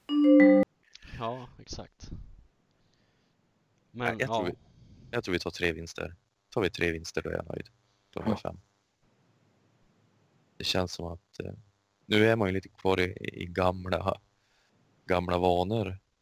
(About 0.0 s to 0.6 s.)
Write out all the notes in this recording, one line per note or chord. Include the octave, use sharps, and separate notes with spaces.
D4
C5
G3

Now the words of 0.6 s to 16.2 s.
Ja, exakt. Nej, Men jag, tror ja, vi, jag tror vi tar tre vinster. Tar vi tre vinster då är jag nöjd. Då har jag fem. Det känns som att eh, nu är man ju lite kvar i, i gamla, gamla vanor.